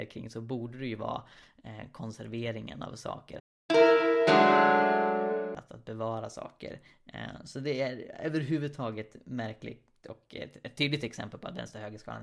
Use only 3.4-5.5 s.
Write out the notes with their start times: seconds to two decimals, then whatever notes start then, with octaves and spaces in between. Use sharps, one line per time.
3.70 E4 A#4
4.27 F#3 G#3 A3 D4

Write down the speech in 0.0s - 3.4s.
kring så borde det ju vara eh, konserveringen av saker,